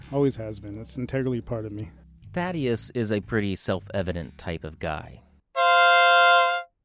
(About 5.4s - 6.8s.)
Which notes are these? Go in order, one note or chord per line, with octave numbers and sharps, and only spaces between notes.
C5 F5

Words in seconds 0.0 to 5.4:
Always has been. It's integrally part of me. Thaddeus is a pretty self evident type of guy,